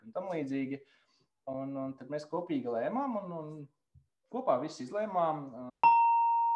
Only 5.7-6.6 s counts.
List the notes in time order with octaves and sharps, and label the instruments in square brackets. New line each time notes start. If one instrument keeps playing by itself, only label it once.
[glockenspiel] A#5